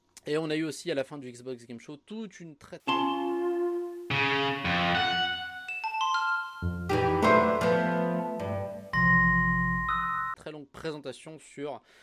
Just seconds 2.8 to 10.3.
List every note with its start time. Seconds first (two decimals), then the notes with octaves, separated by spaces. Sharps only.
2.87 C#4 F4 A5 C6
4.11 C#3
4.65 F2
4.95 F#5
5.68 E7
5.84 A5
6.01 C6
6.14 F6
6.62 F2
6.89 E3 D#4 G4
7.22 F#3 A3 D4 B4 C5 E5
7.61 F3 B3
8.40 G2
8.93 A1 C3 F3 C6 A#6
9.89 D#6 E6 F#6